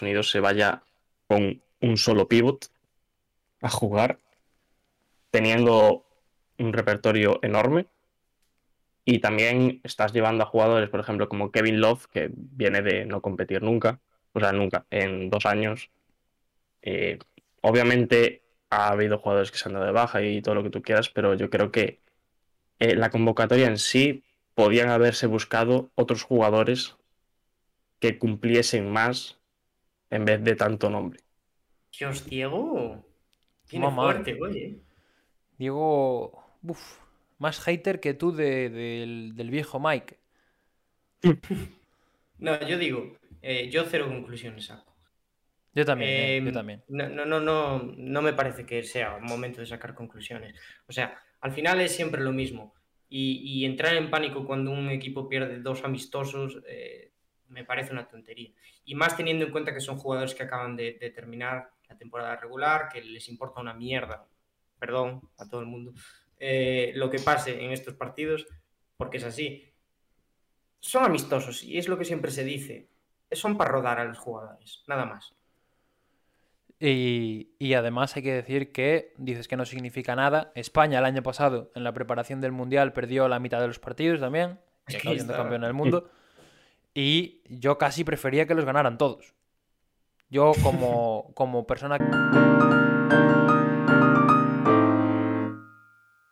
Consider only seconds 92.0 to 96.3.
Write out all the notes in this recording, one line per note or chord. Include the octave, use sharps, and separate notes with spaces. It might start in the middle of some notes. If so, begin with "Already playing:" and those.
Already playing: C3 D#3 A#3 D4
F6
C3 D#3 A#3 D4 F6
D#6
F6
C3 D#3 A#3 D4 G6
F6
D#6
C3 D#3 A#3 D4 F6
D#6
D6
D#6
A2 A3 C4 D#4 D6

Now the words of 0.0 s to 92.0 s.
Unidos se vaya con un solo pivot a jugar, teniendo un repertorio enorme. Y también estás llevando a jugadores, por ejemplo, como Kevin Love, que viene de no competir nunca, o sea, nunca, en dos años. Eh, obviamente ha habido jugadores que se han dado de baja y todo lo que tú quieras, pero yo creo que eh, la convocatoria en sí podían haberse buscado otros jugadores que cumpliesen más en vez de tanto nombre. Dios, Diego. Tiene Mamá. fuerte, oye. Diego, uf, más hater que tú de- del, del viejo Mike. No, yo digo, eh, yo cero conclusiones saco. Yo también, eh, yo Eh, también. No, no, no, no, no me parece que sea un momento de sacar conclusiones. O sea, al final es siempre lo mismo. Y, y entrar en pánico cuando un equipo pierde dos amistosos eh, me parece una tontería. Y más teniendo en cuenta que son jugadores que acaban de, de terminar la temporada regular, que les importa una mierda, perdón a todo el mundo, eh, lo que pase en estos partidos, porque es así. Son amistosos y es lo que siempre se dice. Son para rodar a los jugadores, nada más. Y, y además hay que decir que dices que no significa nada. España el año pasado en la preparación del Mundial perdió la mitad de los partidos también. Y acabó siendo campeón del mundo. Y yo casi prefería que los ganaran todos. Yo como, como persona